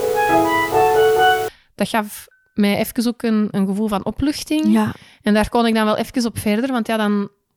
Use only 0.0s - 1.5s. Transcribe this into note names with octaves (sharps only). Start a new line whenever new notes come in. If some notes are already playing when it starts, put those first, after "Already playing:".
Already playing: F#4 G#4 A4 B4
G#5
E4 G#4
B5
F#4 A4 A5
F#4 A4 F#5
F#4 A4 F#5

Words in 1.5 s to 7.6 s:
Dat gaf mij even ook een, een gevoel van opluchting. Ja. En daar kon ik dan wel even op verder, want ja, dan